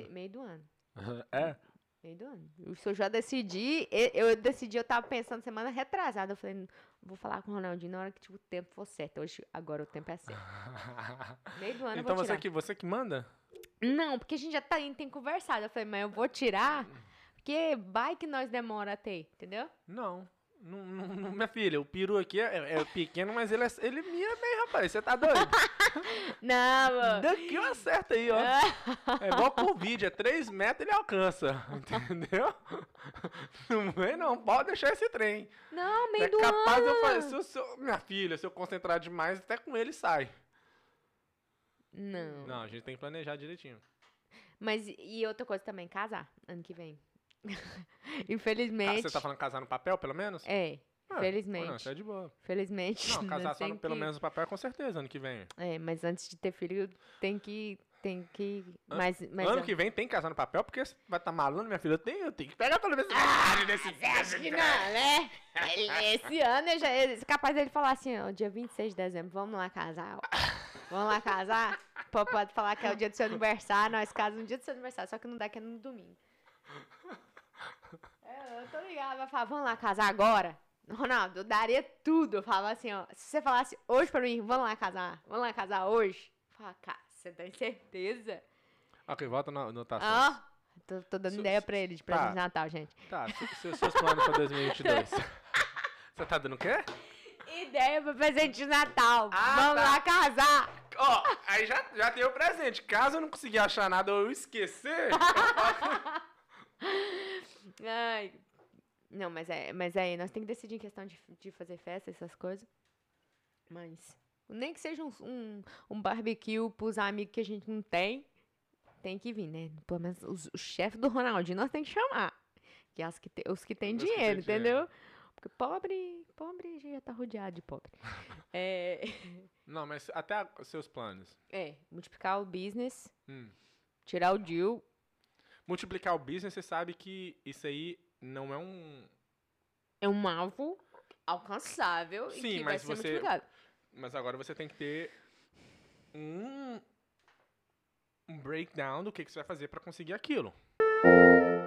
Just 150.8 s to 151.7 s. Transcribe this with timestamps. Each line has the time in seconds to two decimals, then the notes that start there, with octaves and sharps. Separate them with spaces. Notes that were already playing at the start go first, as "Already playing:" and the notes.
Already playing: A4
151.04 F2 A#4
151.40 A4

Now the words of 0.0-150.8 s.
Meio, meio do ano. É? Meio do ano. Se eu já decidi, eu decidi, eu tava pensando semana retrasada. Eu falei, "Não, vou falar com o Ronaldinho na hora que tipo, o tempo for certo. Hoje, agora o tempo é certo. Meio do ano então eu vou você que, você que manda? Não, porque a gente já tá, tem conversado. Eu falei, mas eu vou tirar, porque vai que nós demora a ter, entendeu? Não. Não, não, não, minha filha, o peru aqui é, é pequeno, mas ele, é- ele mira bem, rapaz. Você tá doido? Não, mano. Daqui eu acerto aí, ó. É igual Covid, é 3 metros ele alcança. Entendeu? Não vem, não. Pode deixar esse trem. Não, meio é do capaz ano. eu fazer. Se eu- se eu- minha filha, se eu concentrar demais, até com ele sai. Não. Não, a gente tem que planejar direitinho. Mas e outra coisa também, casar ano que vem. Ca- Infelizmente. Você tá falando casar no papel, pelo menos? É, Ah, felizmente. Não, isso é de boa. felizmente. Não, casar nós só tem no, pelo que- menos no papel, com certeza, ano que vem. É, mas antes de ter filho, tem que. Tem que. An- Mas, mas ano eu- que vem tem que casar no papel, porque você vai estar maluco, minha filha. Eu tenho, eu tenho que pegar pelo menos Ah, desse Você acha que não, né? Esse ano eu já. é capaz dele falar assim, ó, dia 26 de dezembro, vamos lá casar. ó. Vamos lá casar? Pô, Pode falar que é o dia do seu aniversário, nós casamos no dia do seu aniversário, só que não dá que é no domingo. Eu tô ligada, vai falar, vamos lá casar agora? Ronaldo, eu daria tudo. Eu falava assim, ó, se você falasse hoje pra mim, vamos lá casar, vamos lá casar hoje. Eu falava, cara, você tem certeza? Ok, volta na anotação. Ó, tô, tô dando Su- ideia pra ele de presente tá. de Natal, gente. Tá, se- se- seus planos pra 2022. Você tá dando o quê? Ideia pra presente de Natal. Ah, Vamos tá. lá casar. Ó, aí já, já tem o presente. Caso eu não conseguir achar nada ou eu esquecer, eu posso- Ai. Não, mas é, mas é, nós temos que decidir em questão de, de fazer festa, essas coisas. Mas, nem que seja um, um, um barbecue pros amigos que a gente não tem, tem que vir, né? Pelo menos os, o chefe do Ronaldinho nós temos que chamar. Que é os que, te- os que têm Os que têm dinheiro, dinheiro. entendeu? Porque pobre, pobre, a gente já tá rodeado de pobre. é, Não, mas até os seus planos. é, multiplicar o business, Hum. tirar o deal, Multiplicar o business, você sabe que isso aí não é um. é um alvo alcançável e Sim, que vai mas ser você- multiplicado. Mas agora você tem que ter um. Um breakdown do que, que você vai fazer pra conseguir aquilo.